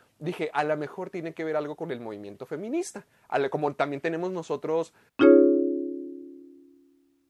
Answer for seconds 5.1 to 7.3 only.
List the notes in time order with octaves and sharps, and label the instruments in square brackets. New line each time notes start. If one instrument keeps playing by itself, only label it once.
[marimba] C#4 D#4 F4 G#4 C#5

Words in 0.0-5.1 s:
dije, a lo mejor tiene que ver algo con el movimiento feminista. Como también tenemos nosotros